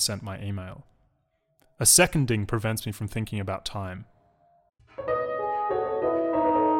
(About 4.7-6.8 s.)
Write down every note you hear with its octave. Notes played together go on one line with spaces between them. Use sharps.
C#5
B4 D#5
G#4
F#4 A4 C#5
A4 C#5
E4 B4 D#5
D#4 C#5 E5
B4 D#5
A4 C#5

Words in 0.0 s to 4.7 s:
sent my email. A second ding prevents me from thinking about time.